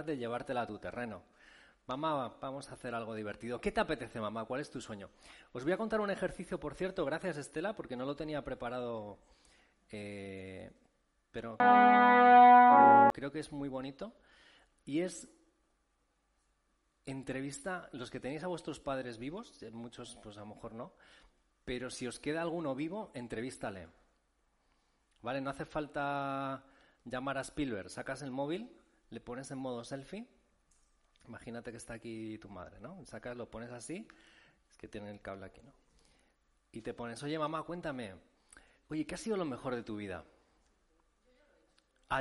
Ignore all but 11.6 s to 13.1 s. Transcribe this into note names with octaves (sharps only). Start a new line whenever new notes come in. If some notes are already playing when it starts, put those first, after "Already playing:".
Already playing: C#3 G#3 B3
A#2 G3 C#4